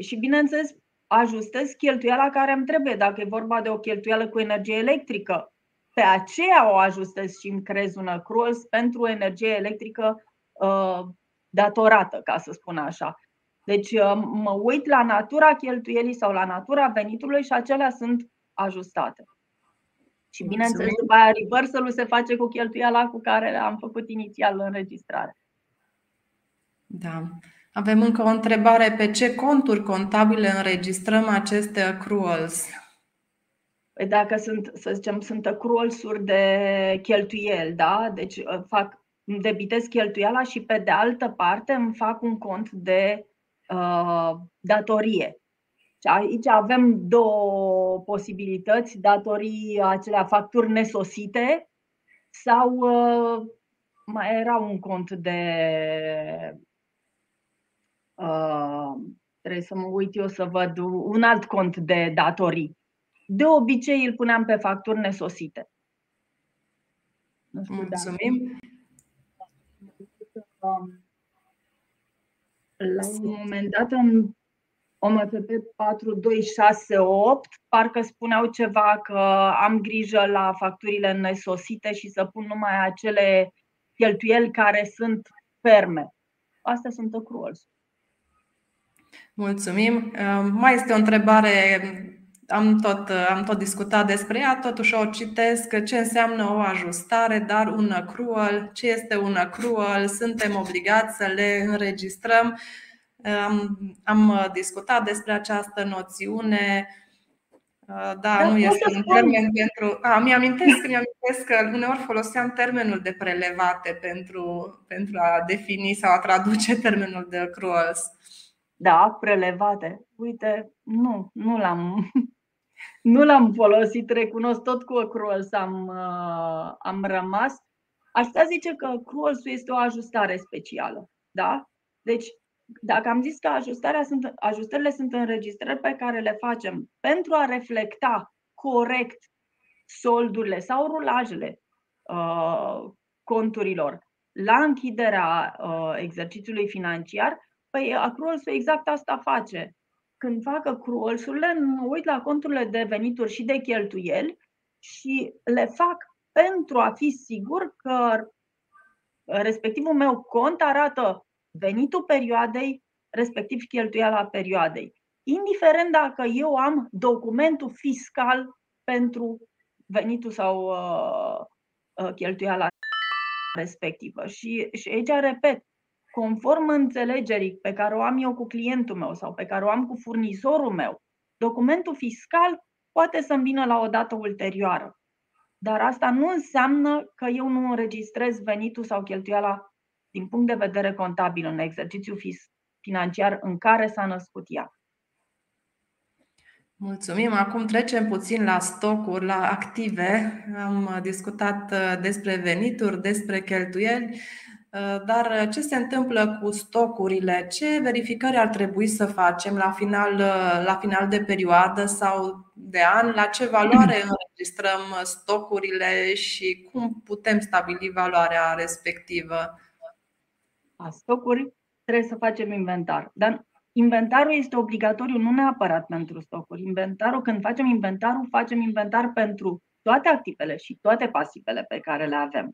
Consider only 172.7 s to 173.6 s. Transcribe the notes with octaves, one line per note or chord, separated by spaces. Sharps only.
A6
E6
B6
D6